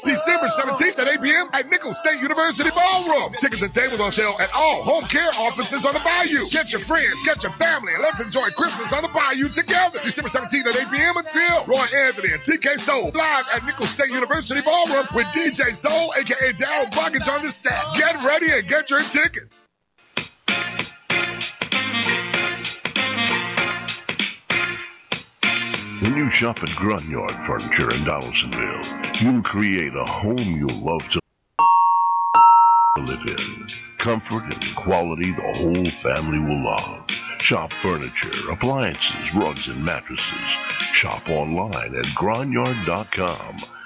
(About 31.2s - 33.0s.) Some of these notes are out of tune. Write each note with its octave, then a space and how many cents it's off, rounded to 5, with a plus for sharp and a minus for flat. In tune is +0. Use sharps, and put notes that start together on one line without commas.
A#5 +0 C#6 +0
A#5 +0 E6 +0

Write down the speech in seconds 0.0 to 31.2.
December 17th at 8 p.m. at Nicholls State University Ballroom. Tickets and tables on sale at all home care offices on the Bayou. Get your friends, get your family, and let's enjoy Christmas on the Bayou together. December 17th at 8 p.m. until Roy Anthony and TK Soul live at Nicholls State University Ballroom with DJ Soul, aka Daryl Buggins on the Get ready and get your tickets. When you shop at Grunyard Furniture in Donaldsonville, you'll create a home you'll love to